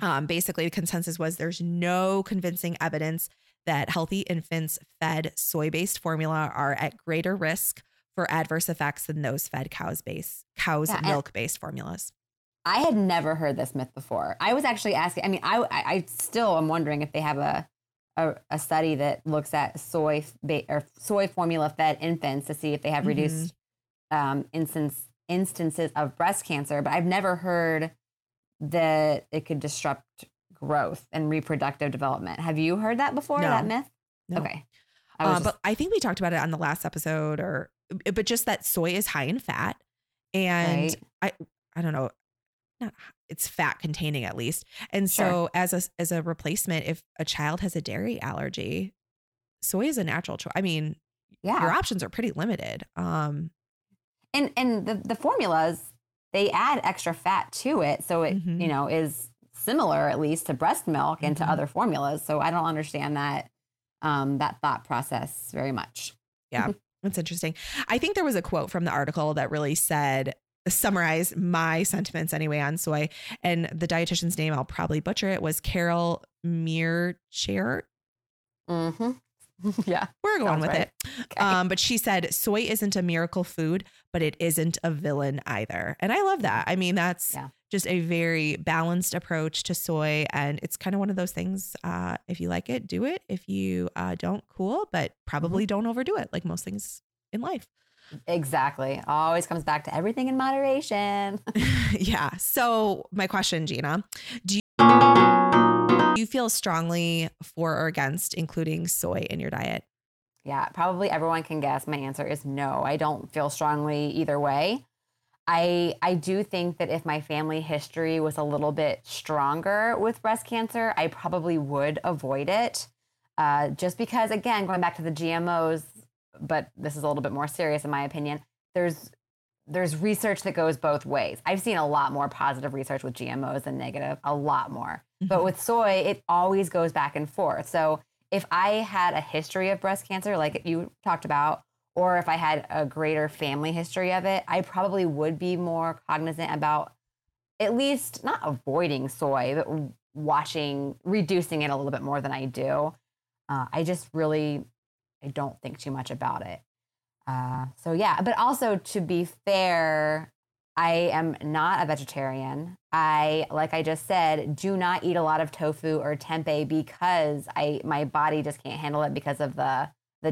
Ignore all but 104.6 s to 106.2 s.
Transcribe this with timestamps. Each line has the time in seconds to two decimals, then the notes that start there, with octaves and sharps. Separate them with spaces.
104.79 A#2 C#4
104.89 B3
105.01 C#4
105.15 F#3 B3 C#4
105.52 A#2 D#4
105.89 F#3 B3 F4
105.99 D#4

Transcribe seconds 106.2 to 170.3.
you feel strongly for or against including soy in your diet? Yeah, probably everyone can guess. My answer is no. I don't feel strongly either way. I I do think that if my family history was a little bit stronger with breast cancer, I probably would avoid it. Uh, just because, again, going back to the GMOs, but this is a little bit more serious in my opinion. There's there's research that goes both ways. I've seen a lot more positive research with GMOs than negative, a lot more. But with soy, it always goes back and forth. So if I had a history of breast cancer, like you talked about, or if I had a greater family history of it, I probably would be more cognizant about at least not avoiding soy, but watching, reducing it a little bit more than I do. Uh, I just really, I don't think too much about it. Uh, so yeah, but also to be fair, I am not a vegetarian. I, like I just said, do not eat a lot of tofu or tempeh because I my body just can't handle it because of the the